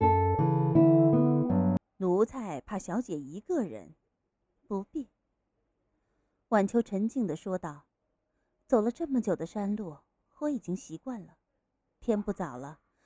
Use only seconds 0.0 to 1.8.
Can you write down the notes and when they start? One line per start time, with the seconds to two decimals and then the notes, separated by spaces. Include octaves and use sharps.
0.01 F#2 A4
0.38 C#3 E3
0.75 D3 E4
1.13 B3
1.50 G2 F#3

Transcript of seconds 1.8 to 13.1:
奴才怕小姐一个人，不必。”晚秋沉静的说道：“走了这么久的山路，我已经习惯了。天不早了，